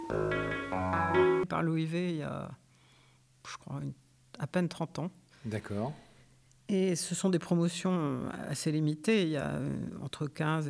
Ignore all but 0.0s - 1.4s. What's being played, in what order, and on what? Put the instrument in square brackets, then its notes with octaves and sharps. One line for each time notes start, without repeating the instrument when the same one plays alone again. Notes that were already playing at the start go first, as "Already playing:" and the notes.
Already playing: [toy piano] E4
[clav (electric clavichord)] G#1
C#4
C#4
F#2
E3
[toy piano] E4
[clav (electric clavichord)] C#4 [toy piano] F#4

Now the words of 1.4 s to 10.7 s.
par l'OIV il y a, je crois, à peine 30 ans. D'accord. Et ce sont des promotions assez limitées. Il y a euh, entre 15